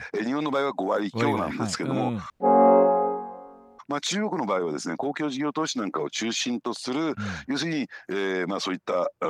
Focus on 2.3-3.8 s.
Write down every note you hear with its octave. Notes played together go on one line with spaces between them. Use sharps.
F#3 A#3 C#4 G#4 C5